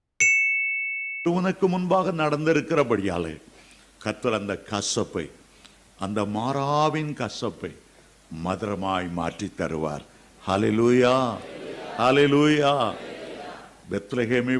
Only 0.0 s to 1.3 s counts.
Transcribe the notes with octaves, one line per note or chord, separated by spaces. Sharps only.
C#7 E7